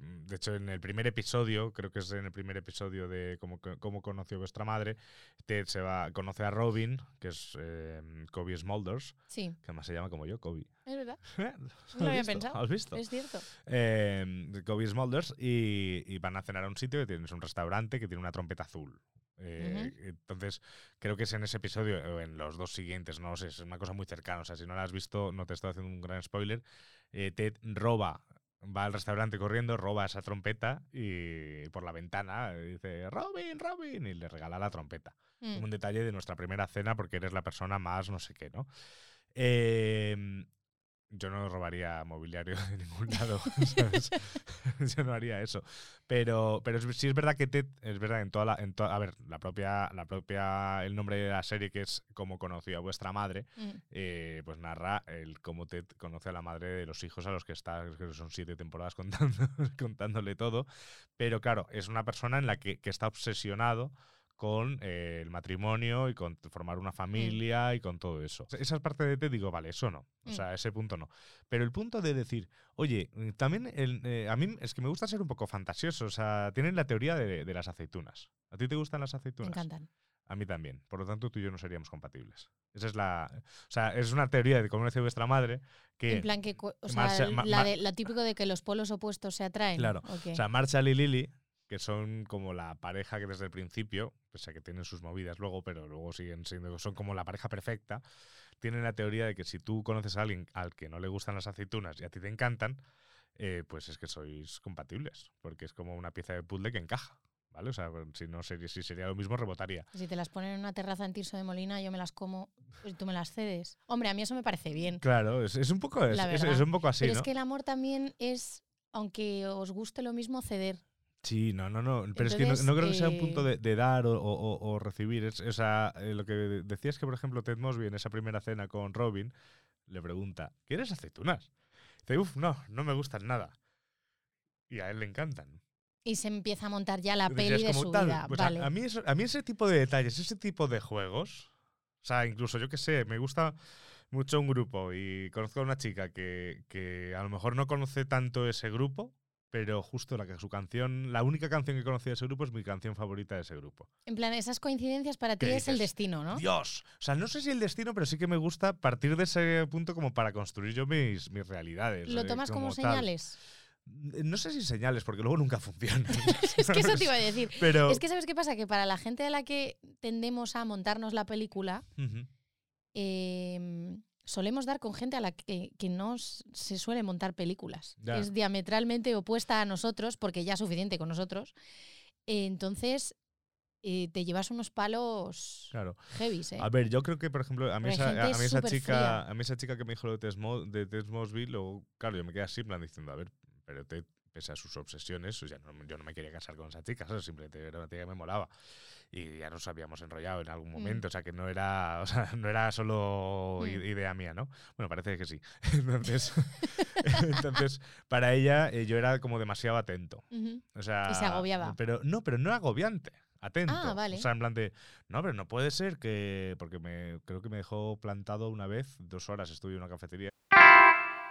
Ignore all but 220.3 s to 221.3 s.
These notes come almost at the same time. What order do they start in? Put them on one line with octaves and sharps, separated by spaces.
G4 F4 E4